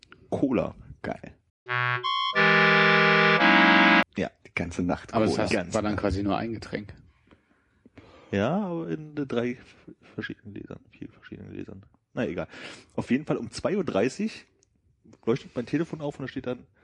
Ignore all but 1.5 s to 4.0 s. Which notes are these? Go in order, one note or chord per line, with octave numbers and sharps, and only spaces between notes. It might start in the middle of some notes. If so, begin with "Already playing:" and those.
B2
C6 C#6
E3 G#3 G4 A#4 A6
F#3 G#3 A#3 C#4 D#4 E4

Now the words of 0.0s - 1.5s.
Cola. Geil.